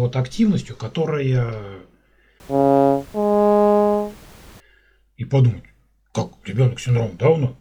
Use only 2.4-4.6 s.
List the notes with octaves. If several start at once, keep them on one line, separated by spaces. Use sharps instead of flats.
C#3
G#3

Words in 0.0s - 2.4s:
вот активностью, которая